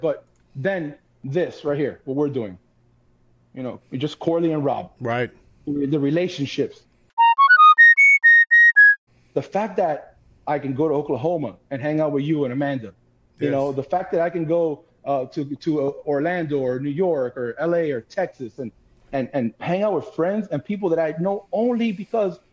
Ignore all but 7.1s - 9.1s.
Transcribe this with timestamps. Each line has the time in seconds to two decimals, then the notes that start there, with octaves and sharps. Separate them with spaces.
7.18 A#5
7.38 C#6
7.49 F#6
7.58 D#6
7.78 A#6
7.97 C#7
8.24 A#6
8.51 A#6
8.76 G#6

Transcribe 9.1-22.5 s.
The fact that I can go to Oklahoma and hang out with you and Amanda. You know, the fact that I can go uh, to to uh, Orlando or New York or LA or Texas and, and and hang out with friends and people that I know only because